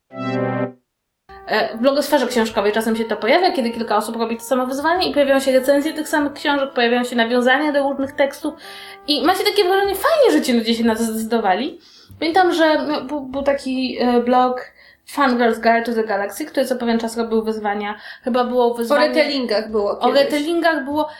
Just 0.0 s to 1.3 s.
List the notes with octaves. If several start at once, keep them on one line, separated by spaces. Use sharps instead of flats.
B2 G3 C4 E5